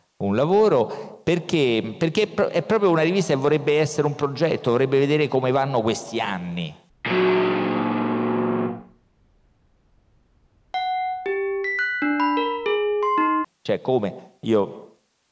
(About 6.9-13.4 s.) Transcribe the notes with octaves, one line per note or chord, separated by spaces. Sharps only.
A#2 F#3
F#5
G4
B6
F#6
D4
B5
A#4
G#4
C6
D#4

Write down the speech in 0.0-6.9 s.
un lavoro, perché, perché è proprio una rivista che vorrebbe essere un progetto, vorrebbe vedere come vanno questi anni,